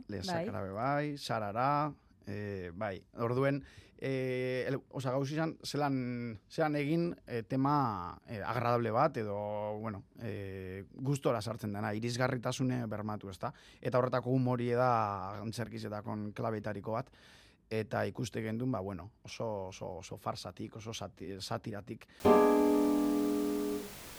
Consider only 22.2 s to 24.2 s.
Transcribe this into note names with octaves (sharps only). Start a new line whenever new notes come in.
G#3 A#3 B3 D4 G#4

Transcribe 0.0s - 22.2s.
Lezakarabe bai, sarara, E, bai, orduen, e, el, oza, gauz izan, zelan, zelan egin e, tema e, agradable bat, edo, bueno, e, gustora sartzen dena, irisgarritasune bermatu, ezta? Eta horretako humorie da antzerkizetakon klabetariko bat, eta ikuste gendun, ba, bueno, oso, oso, oso farsatik, oso sati, satiratik